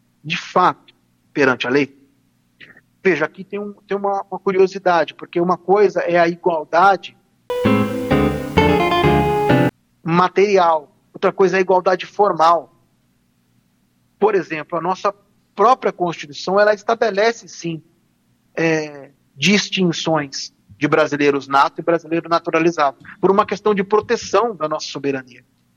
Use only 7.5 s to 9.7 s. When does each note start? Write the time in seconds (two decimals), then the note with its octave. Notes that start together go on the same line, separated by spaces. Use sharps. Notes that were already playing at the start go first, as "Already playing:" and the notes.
Already playing: B4
7.65 A2 G#3 C4
8.11 D2 D3 G#3 C4
8.57 F2 D3 A3 D4 A4
8.69 G#4
8.80 F4
8.91 F4
9.03 D2 D3 F3 G#3 G#4
9.49 C3 F3 B3 D4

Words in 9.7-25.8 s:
material, outra coisa é a igualdade formal. Por exemplo, a nossa própria Constituição ela estabelece sim é, distinções de brasileiros nato e brasileiro naturalizado, por uma questão de proteção da nossa soberania.